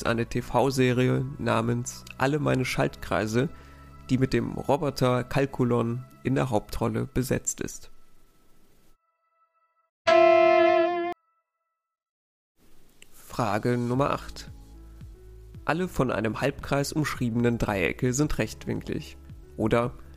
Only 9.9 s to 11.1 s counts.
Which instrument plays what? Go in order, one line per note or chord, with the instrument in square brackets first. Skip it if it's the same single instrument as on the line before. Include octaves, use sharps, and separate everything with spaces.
[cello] F4 [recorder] E5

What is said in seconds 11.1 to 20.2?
Frage Nummer 8. Alle von einem Halbkreis umschriebenen Dreiecke sind rechtwinklig. Oder